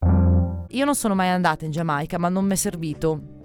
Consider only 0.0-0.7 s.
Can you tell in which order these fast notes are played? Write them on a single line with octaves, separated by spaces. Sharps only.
F2 F3 G3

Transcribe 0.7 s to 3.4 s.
Io non sono mai andata in Giamaica, ma non mi è servito.